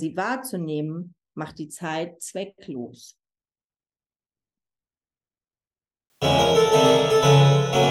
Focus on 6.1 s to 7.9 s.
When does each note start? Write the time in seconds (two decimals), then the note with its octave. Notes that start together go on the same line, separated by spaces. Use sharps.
6.22 E2 C#3 F3 G#3
6.39 A#4
6.55 A4
6.72 C3 D#3 G3 A#3 A4
6.84 G#4
7.10 A4
7.22 C#3 F3 G#3 B4
7.73 A2 F#3 A#3 C#4